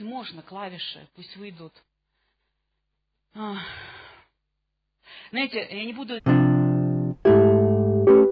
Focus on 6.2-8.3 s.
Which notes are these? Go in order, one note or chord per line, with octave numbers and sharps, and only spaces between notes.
C3 F3 D4
G#2 A3 E4 G4
A3 C#4 G4 B4 C#5